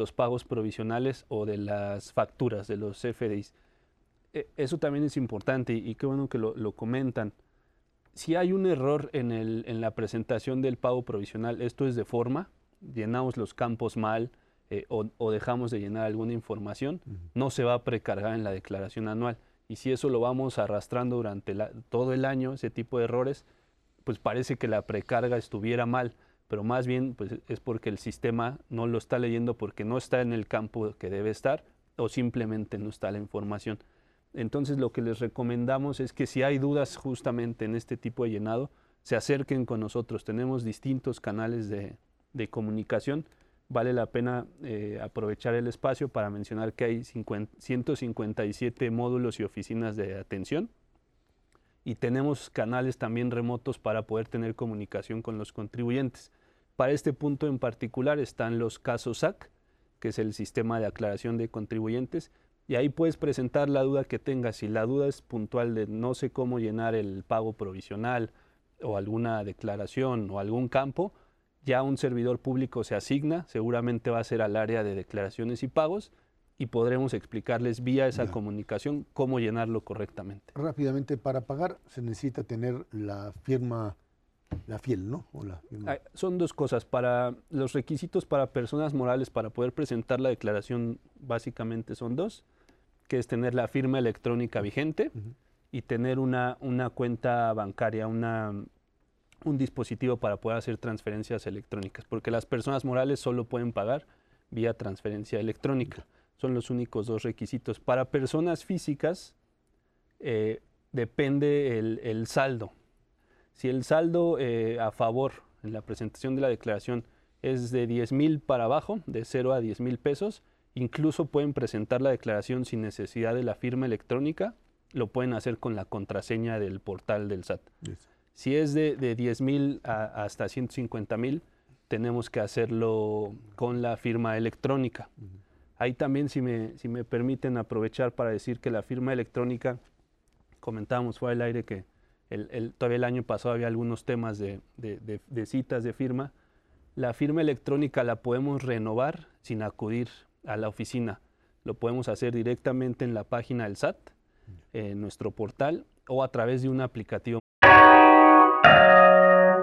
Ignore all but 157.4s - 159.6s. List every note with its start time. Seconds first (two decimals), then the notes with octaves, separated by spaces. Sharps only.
157.63 D#4 F#4 G4 B4 C#5
158.64 F#3 D#5 F5